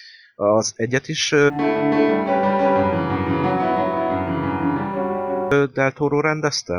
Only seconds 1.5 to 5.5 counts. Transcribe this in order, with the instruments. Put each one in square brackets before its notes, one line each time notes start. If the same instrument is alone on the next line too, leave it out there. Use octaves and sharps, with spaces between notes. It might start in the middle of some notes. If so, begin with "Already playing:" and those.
Already playing: [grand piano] D3
A3 E4
D3
A3 E4
G3
C#4 G4 B4
G3
C#4 G4 B4
F#2
C#3 E3
F#2
C#3 E3
F#3
B3 E4
F#3
B3 E4
F#2
C#3 E3
F#2
C#3 E3
G3
C#4 F#4
G3
C#4 F#4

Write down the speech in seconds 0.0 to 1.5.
az egyet is